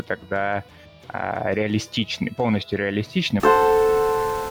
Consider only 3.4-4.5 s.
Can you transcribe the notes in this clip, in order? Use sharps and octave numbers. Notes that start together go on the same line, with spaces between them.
A4 C5 F#5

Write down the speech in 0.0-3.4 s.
тогда э, реалистичный, полностью реалистичный,